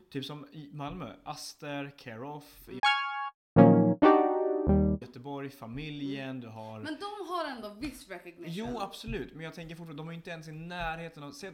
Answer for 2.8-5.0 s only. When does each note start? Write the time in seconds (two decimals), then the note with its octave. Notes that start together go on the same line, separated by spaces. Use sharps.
2.83 G#5 C#6 F6 G#6
3.56 A#2 D#3 F3 F#3 A#3 C#4
4.02 D4 D#4 F#4 G4 D5
4.67 D#2 G3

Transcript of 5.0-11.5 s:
Göteborg, familjen, du har... Men de har ändå viss recognition. Jo absolut, men jag tänker fortfarande, de är inte ens i närheten av, säg att